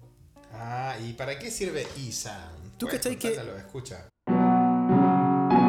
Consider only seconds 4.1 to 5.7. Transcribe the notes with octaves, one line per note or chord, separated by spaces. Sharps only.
B2 F#3
C#3 F#3
B2 F#3 G#5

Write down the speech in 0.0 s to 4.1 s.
Ah, ¿y para qué sirve eSound? ¿Tú cachai que- escucha.